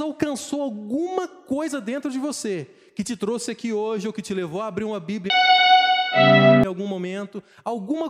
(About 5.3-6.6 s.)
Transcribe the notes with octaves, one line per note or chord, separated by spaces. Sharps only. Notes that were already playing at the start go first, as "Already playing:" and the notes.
Already playing: F#5
C#3 G3 B3 E5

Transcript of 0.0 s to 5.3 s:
alcançou alguma coisa dentro de você que te trouxe aqui hoje ou que te levou a abrir uma Bíblia